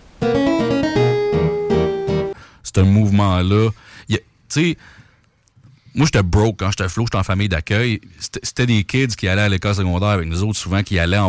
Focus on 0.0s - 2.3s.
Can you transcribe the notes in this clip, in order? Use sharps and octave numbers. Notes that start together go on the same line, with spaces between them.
B2 A#3 B3
C#4
E4
B2 A#3 D#4
C#4
D#4
B2 A#3 G#4
E2 D#3 G3 A#3
E2 D#3 G3 A#3 G4
E2 D#3 G3 A#3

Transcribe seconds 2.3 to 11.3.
ce mouvement-là. Tu sais, moi, j'étais broke quand j'étais flow, j'étais en famille d'accueil. C'était des kids qui allaient à l'école secondaire avec nous autres, souvent qui allaient en